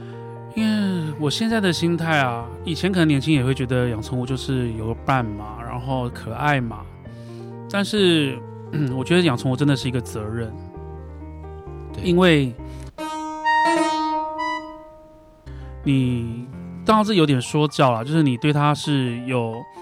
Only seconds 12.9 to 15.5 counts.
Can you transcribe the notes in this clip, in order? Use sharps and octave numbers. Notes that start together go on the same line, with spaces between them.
D#4
A#5
E4
D#4
B5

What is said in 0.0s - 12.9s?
因为我现在的心态啊，以前可能年轻也会觉得养宠物就是有个伴嘛，然后可爱嘛。但是，我觉得养宠物真的是一个责任，因为